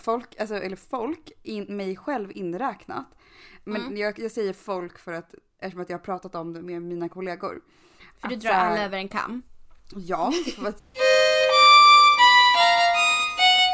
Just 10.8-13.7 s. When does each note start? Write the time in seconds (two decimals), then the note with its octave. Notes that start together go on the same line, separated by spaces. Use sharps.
10.97 C5 D#5
11.51 D6
12.19 B5
12.56 F5 A#5
12.96 D#6
13.38 F#5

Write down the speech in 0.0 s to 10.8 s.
folk, alltså, eller folk, in, mig själv inräknat. Men Mm. jag, jag säger folk för att, eftersom att jag har pratat om det med mina kollegor. För du drar här- alla över en kam. Ja, för att